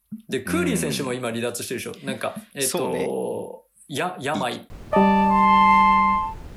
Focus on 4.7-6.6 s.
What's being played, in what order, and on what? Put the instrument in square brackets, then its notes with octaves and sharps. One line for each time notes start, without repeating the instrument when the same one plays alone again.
[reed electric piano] G3 D#5 [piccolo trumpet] D5 [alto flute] A5
[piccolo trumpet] C6